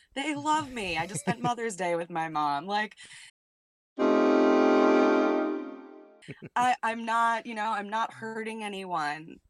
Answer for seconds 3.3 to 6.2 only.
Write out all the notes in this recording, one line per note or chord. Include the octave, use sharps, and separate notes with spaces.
A3 C4 C#4 D#4 F4 G4